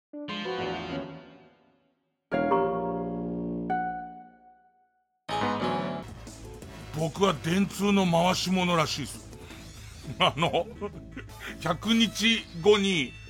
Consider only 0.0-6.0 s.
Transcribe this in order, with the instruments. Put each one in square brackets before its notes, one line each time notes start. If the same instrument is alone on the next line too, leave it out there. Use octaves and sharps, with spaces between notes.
[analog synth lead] D4
[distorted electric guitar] F3 [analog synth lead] G#3 [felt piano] C6
[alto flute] F#4 [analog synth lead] B4 [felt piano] C5 B5
[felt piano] A1 E2 D4
[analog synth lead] E5
[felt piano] D#2 B3 [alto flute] C#4
[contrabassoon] E1 [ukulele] A#4 C#5 F5
[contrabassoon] A#1 [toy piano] G4 A#5 C#6
[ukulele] F#5
[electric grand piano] A1 [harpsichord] D#4 G#4 G#5
[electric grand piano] G#2 B3
[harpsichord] D2 E3 C#4 [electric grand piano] F#3 B3 D5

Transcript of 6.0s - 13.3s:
僕は電通の回し者らしいです。あの、100日後に